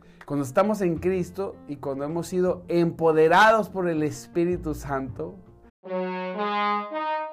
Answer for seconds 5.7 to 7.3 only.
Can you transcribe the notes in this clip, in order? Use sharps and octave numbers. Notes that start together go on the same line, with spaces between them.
F#3
G#3
D#4